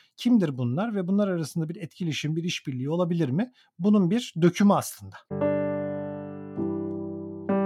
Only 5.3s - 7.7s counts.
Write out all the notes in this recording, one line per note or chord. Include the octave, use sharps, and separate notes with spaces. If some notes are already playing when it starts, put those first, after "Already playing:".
Already playing: G2 D3 G3
D4
G2 E3 G3
G3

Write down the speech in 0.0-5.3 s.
Kimdir bunlar ve bunlar arasında bir etkileşim, bir işbirliği olabilir mi? Bunun bir dökümü aslında.